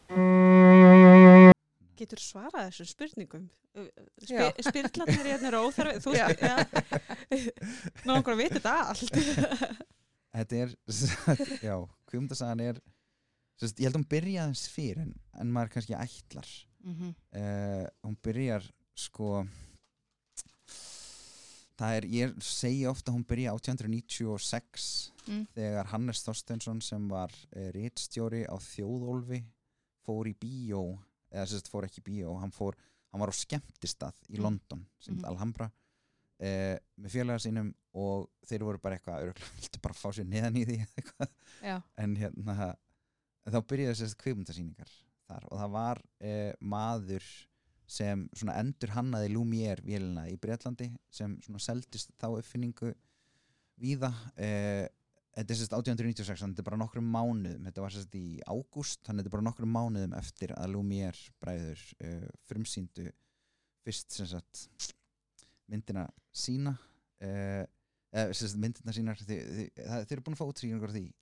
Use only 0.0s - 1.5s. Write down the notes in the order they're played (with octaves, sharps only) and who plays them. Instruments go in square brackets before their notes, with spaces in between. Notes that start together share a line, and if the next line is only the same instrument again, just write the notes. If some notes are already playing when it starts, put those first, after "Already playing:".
[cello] F#3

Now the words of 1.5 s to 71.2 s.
Getur svarað þessum spurningum? Já. Spi, Spyrlarnir hérna eru óþarfi, þú spyr, já. Ná, okkur að vita þetta allt. þetta er, já, kvikmyndasagan er sérst, ég held að hún byrja aðeins fyrir en, en maður kannski ætlar Mhm. uh, hún byrjar sko það er, ég segi ofta hún byrja 1896 Mm. þegar Hannes Þorsteinsson sem var uh, rítstjóri á þjóðólfi fór í bíó eða sérst fór ekki bíó hann, fór, hann var á skemmtistað í Mm. London sem mm. Alhambra uh, með félaga sínum og þeir voru bara eitthvað viltu bara fá sér neðan í því en hérna þá byrjaði sérst kvikmyndasýningar þar og það var eh, maður sem endur hannaði Lumière vélina í Bretlandi sem seldist þá uppfinningu víða. Eh, þetta er sérst 1896 þannig þetta er bara nokkrum mánuðum. Þetta var sérst í ágúst þannig þetta er bara nokkrum mánuðum eftir að Lumière bræður eh, frumsýndu fyrst sagt myndina sína eh, eða sagt myndina sínar. Þið, þið, þið eru búin að fá útsýningur á því